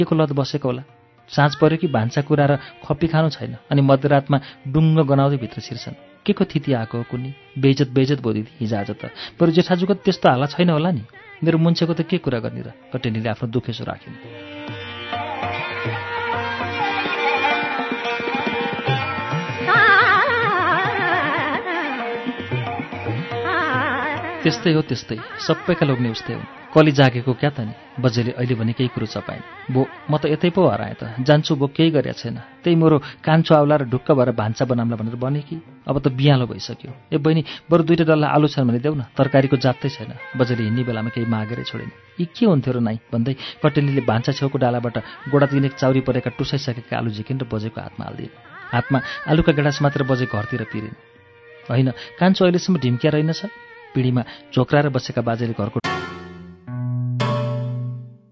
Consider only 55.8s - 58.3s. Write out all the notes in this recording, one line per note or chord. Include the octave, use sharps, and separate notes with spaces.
F2 F4 F#4 A4
B2
G3 A3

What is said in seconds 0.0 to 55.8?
को लत बसेको होला? साँझ पऱ्यो कि भान्सा कुरा र खप्पी खानु छैन? अनि मध्यरातमा डुङ्गो गनाउँदै भित्र छिर्छन्। के को थिति आएको हो कुनी बेइजत बेइजत भो दिदी हिजो आज त। बरु जेठाजुको त्यस्तो हाला छैन होला नि? मेरो मुन्छेको त के कुरा गर्ने र? कटेनीले आफ्नो दुखेसो राखिन्। त्यस्तै हो त्यस्तै। सबैका लोग्ने उस्तै हो। कली जागेको क्या त नि? बजेले अहिले भने केही कुरो चपाइन् बो म त यतै पो हराएँ त। जान्छु बो केही गरेका छैन। त्यही मेरो कान्छो आउला र ढुक्क भएर भान्सा बनाम्ला भनेर भने कि? अब त बिहालो भइसक्यो। ए बहिनी बरु दुइटा डल्ला आलु छन् भने देऊ न। तरकारीको जात्तै छैन। बजेले हिँड्ने बेलामा केही मागेरै छोडिन्। यी के हुन्थ्यो र नाइ? भन्दै कटेलीले भान्सा छेउको डालाबाट गोडा दिने चाउरी परेका टुसाइसकेका आलु झिकिन् र बजेको हातमा हालिदिन् हातमा आलुका गेडास मात्र बजे घरतिर पिरिन् होइन कान्छो अहिलेसम्म ढिम्किया रहेनछ? पिँढीमा झोक्राएर बसेका बाजेले घरको